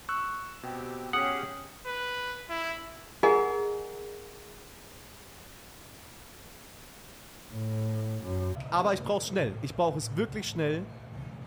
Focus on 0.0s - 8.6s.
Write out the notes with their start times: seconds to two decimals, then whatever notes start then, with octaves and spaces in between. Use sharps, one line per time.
0.09 C#6 E6 F#6
0.63 B2 C4 G4
1.13 C#4 G4 G#4 F#5 D#6
1.86 B4
2.49 E4
3.23 G#4 A#4 D#5 F#5 G#5 A#5
7.51 A2
8.23 F#2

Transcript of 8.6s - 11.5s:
aber ich brauch's schnell. Ich brauche es wirklich schnell.